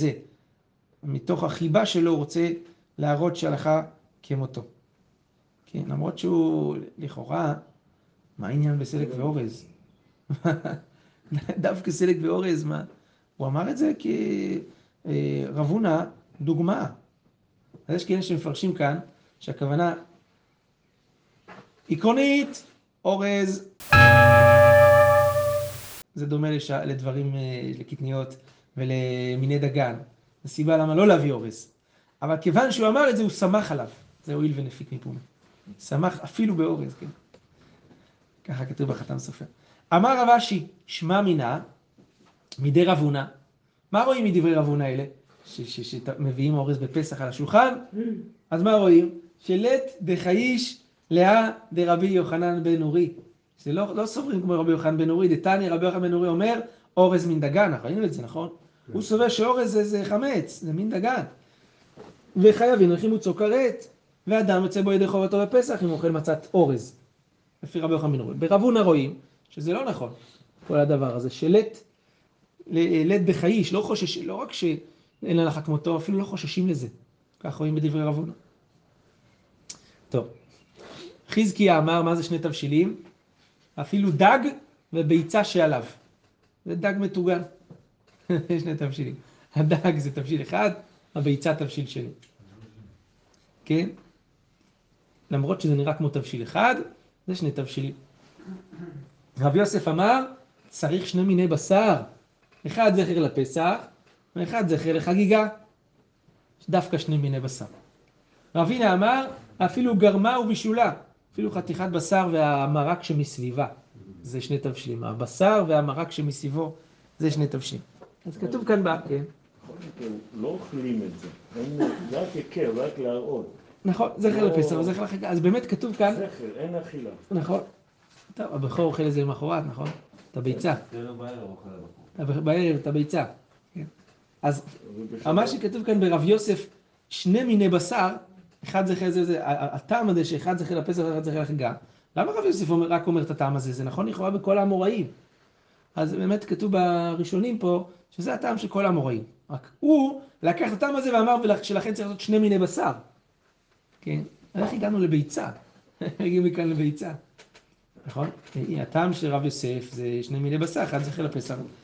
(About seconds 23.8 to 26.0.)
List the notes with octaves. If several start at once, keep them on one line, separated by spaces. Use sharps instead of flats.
C2 G2 B2 D5 G#5 E6